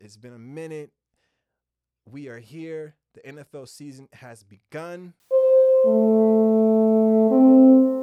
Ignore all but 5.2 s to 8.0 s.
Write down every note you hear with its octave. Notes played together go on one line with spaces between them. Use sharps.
C5
A3
C4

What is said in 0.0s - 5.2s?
It's been a minute. We are here. The NFL season has begun.